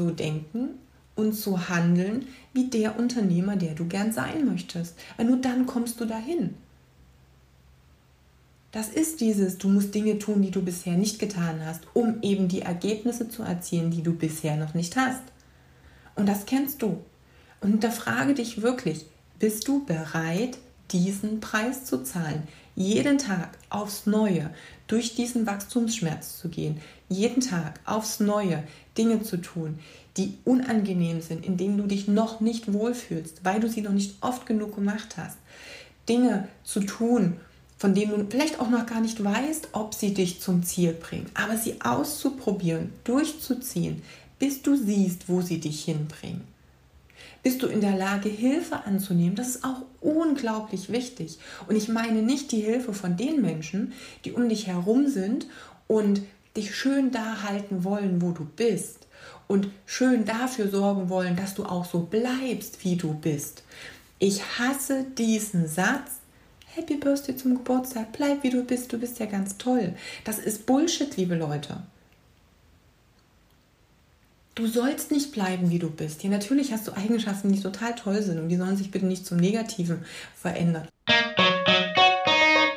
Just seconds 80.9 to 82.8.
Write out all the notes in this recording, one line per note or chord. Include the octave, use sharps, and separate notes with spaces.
A#3 D#5
F#3 C#5
F#3 D#5
F#4 C#5 F#5
D#4 C#5
D#5
C#5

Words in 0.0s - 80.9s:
so denken und so handeln wie der Unternehmer, der du gern sein möchtest. Weil nur dann kommst du dahin. Das ist dieses, du musst Dinge tun, die du bisher nicht getan hast, um eben die Ergebnisse zu erzielen, die du bisher noch nicht hast. Und das kennst du. Und da frage dich wirklich, bist du bereit, diesen Preis zu zahlen? Jeden Tag aufs Neue durch diesen Wachstumsschmerz zu gehen, jeden Tag aufs Neue Dinge zu tun, die unangenehm sind, in denen du dich noch nicht wohlfühlst, weil du sie noch nicht oft genug gemacht hast. Dinge zu tun, von denen du vielleicht auch noch gar nicht weißt, ob sie dich zum Ziel bringen. Aber sie auszuprobieren, durchzuziehen, bis du siehst, wo sie dich hinbringen. Bist du in der Lage, Hilfe anzunehmen? Das ist auch unglaublich wichtig. Und ich meine nicht die Hilfe von den Menschen, die um dich herum sind und dich schön da halten wollen, wo du bist. Und schön dafür sorgen wollen, dass du auch so bleibst, wie du bist. Ich hasse diesen Satz, Happy Birthday zum Geburtstag, bleib wie du bist, du bist ja ganz toll. Das ist Bullshit, liebe Leute. Du sollst nicht bleiben, wie du bist. Ja, natürlich hast du Eigenschaften, die total toll sind und die sollen sich bitte nicht zum Negativen verändern.